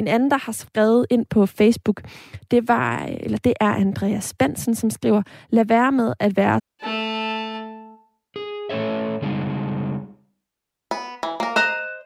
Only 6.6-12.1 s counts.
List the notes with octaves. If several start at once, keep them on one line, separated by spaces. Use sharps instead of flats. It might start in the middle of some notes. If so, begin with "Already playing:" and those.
A3 A5
G#4
A3 C#4 A4 C#5 E5
C#3 G3 G#3 D#4
B3
E3
A#3 A#4
C5 D#5 A#5 F#6 E7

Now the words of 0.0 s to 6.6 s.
En anden, der har skrevet ind på Facebook, det var, øh, eller det er Andreas Spansen, som skriver, lad være med at være